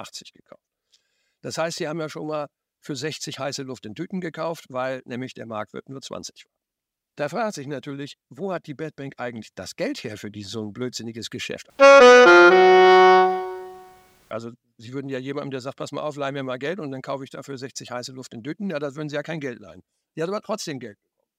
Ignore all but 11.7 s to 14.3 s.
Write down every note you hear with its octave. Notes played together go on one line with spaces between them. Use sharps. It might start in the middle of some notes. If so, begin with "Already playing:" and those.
C#4 C#5
B3 B4
F3 F4
F#3 F#4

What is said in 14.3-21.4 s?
Also Sie würden ja jemandem, der sagt, pass mal auf, leih mir mal Geld und dann kaufe ich dafür 60 heiße Luft in Tüten, ja, da würden Sie ja kein Geld leihen. Die hat aber trotzdem Geld bekommen.